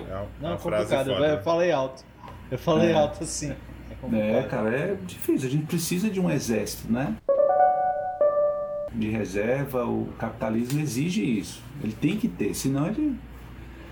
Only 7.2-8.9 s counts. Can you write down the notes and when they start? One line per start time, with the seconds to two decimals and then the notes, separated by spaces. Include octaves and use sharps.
7.29 C#5
7.38 D5
7.49 F#5
7.59 F#5
8.21 D5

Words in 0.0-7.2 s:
É uma, não, é complicado, eu falei alto. Eu falei é. alto assim. É, é, cara, é difícil. A gente precisa de um exército, né?